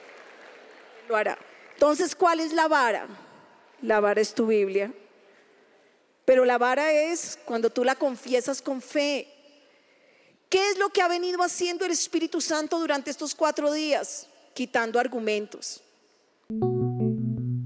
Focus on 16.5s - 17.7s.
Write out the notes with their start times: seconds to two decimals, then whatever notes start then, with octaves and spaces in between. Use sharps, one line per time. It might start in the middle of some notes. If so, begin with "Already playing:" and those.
Already playing: A3
16.62 B2 F#4
16.81 B2
17.00 A3
17.18 B2
17.37 B2